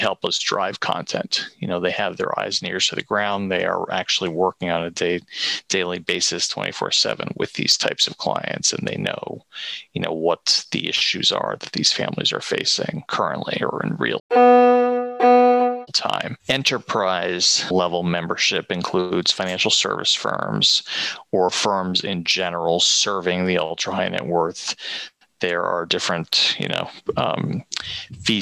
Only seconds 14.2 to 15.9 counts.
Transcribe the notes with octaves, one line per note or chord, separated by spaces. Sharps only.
B3
B3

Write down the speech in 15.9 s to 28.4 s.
time. Enterprise level membership includes financial service firms or firms in general serving the ultra high net worth there are different, you know, um, fee